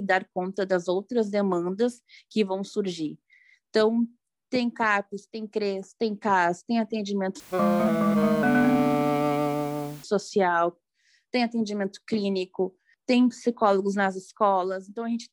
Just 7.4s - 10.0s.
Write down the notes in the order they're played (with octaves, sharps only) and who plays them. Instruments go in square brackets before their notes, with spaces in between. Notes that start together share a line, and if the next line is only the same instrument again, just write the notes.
[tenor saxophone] F#3
[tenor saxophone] F3 [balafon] G#3
[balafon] A3
[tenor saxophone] E3
[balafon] G#3
[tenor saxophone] D#3 [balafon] G#3
[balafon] A3
[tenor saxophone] D3 [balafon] B3
[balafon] B3
C4